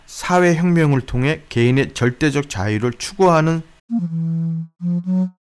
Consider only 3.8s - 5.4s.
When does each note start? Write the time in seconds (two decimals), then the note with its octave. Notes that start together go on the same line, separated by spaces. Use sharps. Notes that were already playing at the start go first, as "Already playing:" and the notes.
3.90 A#3
4.00 F3
4.09 E3
4.81 F3
5.05 F#3